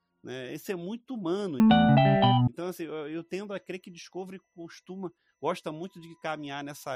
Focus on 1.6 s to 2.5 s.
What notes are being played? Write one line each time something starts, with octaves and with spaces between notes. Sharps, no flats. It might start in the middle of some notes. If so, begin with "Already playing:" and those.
Already playing: A3
E2 D5 F#5
C#3
E5 G5
G3
B2 G5 B5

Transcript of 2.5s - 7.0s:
Então, assim, eu, eu tendo a crer que Discovery costuma, gosta muito de caminhar nessa